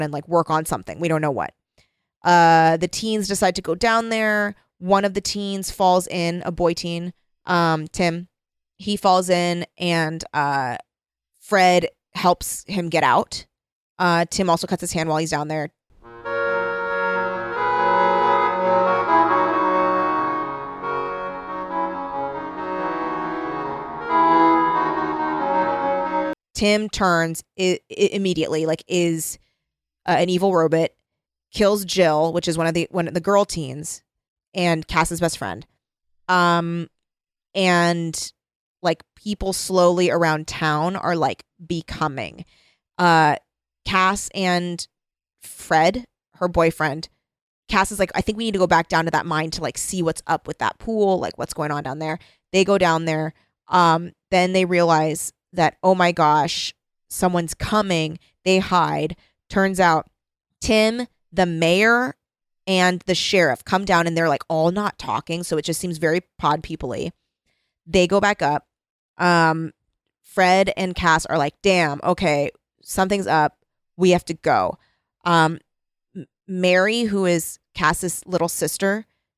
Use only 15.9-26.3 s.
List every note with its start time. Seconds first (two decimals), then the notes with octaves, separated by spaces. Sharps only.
16.03 A#2
16.24 A#2 A#4 C#5
16.46 F#3
16.69 F#3
16.89 F#3
17.12 A#2
17.33 A#2
17.51 A#4
17.55 A#2 G#4 B4
17.77 F#3
17.99 A#2
18.21 F#3
18.42 F#3
18.64 A#2
18.86 A#2 F#4 A#4
19.07 A#2 E4 G#4
19.29 F#3 D#4 F#4
19.44 E4
19.51 F#3 D#4 F#4
19.73 A#2
19.95 A#2
20.16 C#3
20.39 C#3
20.61 F#2
20.82 C#3 F#4 A#4
21.04 F#3
21.25 F#2
21.47 F#3 D#4 F#4
21.68 F#3 C#4 E4
21.91 F#2 C#4
22.12 C#3 C#4
22.34 F#2 D#4
22.56 F#3 D#4 F#4
22.77 E3
23.00 D#2
23.21 E3
23.44 C#3
23.65 D#2
23.87 D#2
24.00 A#4
24.08 D#2 E4 G#4
24.30 E3
24.53 D#2
24.74 D#2 D#4 F#4
24.95 D#2 D#4 F#4
25.17 D#2 D#4
25.39 F#3 C#4
25.53 D#4
25.61 A#2
25.66 C#4
25.83 F#3
26.04 F#3 D#4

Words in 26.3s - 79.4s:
Tim turns I- I- immediately, like is uh, an evil robot, kills Jill, which is one of the one of the girl teens, and Cass's best friend. Um, and like people slowly around town are like becoming. Uh, Cass and Fred, her boyfriend, Cass is like, I think we need to go back down to that mine to like see what's up with that pool, like what's going on down there. They go down there. Um, then they realize that, oh my gosh, someone's coming. They hide. Turns out Tim, the mayor, and the sheriff come down and they're like all not talking. So it just seems very pod people y. They go back up. Um, Fred and Cass are like, damn, okay, something's up. We have to go. Um, Mary, who is Cass's little sister,